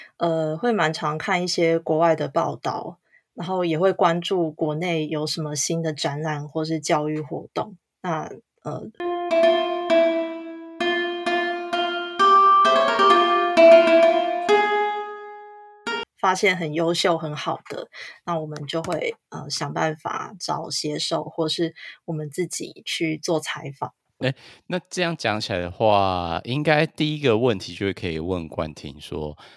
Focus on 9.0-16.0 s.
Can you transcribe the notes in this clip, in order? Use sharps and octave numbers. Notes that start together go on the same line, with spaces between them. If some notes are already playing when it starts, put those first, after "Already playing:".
Already playing: F4
E4
F4
E4
F4
F4
F4
G4
C5 E5
C#5
A#4
G4
F4
E4
F4
E4
F4
G#4
A#4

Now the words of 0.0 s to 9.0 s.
呃会蛮常看一些国外的报道，然后也会关注国内有什么新的展览或是教育活动。那呃